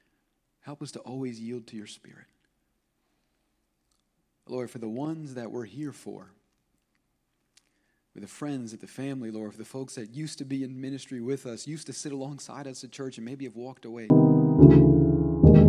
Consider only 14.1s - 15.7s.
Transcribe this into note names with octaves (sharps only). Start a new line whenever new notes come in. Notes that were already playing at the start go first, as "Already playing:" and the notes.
Already playing: C3 D#3 G3 B3 D#4
D2 C#3 E3
E1 D#2 D#3 G#3